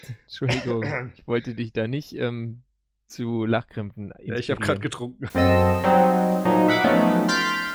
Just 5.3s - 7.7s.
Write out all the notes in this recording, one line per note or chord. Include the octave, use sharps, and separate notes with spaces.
F#2 C4 A4 D#5 E6
F#3 G3 C4 D#4
A#2 F3 F#3 D#4
E5 F#5 B5 D6
F3 F#3 A3 B3 C#4 D#4
C6 F6 G6 A6 B6 D7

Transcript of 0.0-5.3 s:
Entschuldigung, ich wollte dich da nicht ähm, zu Lachkrämpfen Ja, ich habe gerade getrunken.